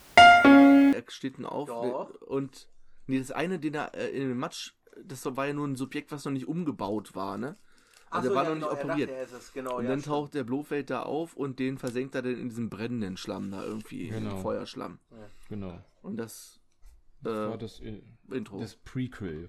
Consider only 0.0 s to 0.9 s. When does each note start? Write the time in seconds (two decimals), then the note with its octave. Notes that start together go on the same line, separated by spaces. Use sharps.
0.17 F5
0.45 C#4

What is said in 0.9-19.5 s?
Er steht nur auf. Doch. Und, nee, das eine, den er äh, in dem Matsch, das war ja nur ein Subjekt, was noch nicht umgebaut war, ne? Ach Also so, er war ja, noch nicht genau, er operiert. dachte, er ist es, genau, und ja, dann stimmt. taucht der Blofeld da auf und den versenkt er dann in diesem brennenden Schlamm da irgendwie, Genau. Feuerschlamm. Genau. Und das, War äh, das, äh, Intro. das Prequel.